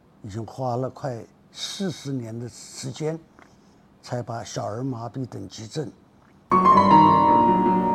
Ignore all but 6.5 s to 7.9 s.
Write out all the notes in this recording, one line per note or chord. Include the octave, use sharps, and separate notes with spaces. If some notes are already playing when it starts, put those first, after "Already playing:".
F#3 C#6
C6
G2
B5
D#3 A#5
D#3
A#1
F#3
F#3